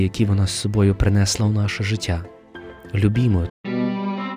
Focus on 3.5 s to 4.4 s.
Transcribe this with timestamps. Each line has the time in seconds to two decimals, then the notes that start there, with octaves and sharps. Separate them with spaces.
3.65 B2 G3
4.18 C4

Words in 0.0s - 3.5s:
які вона з собою принесла в наше життя. Любімо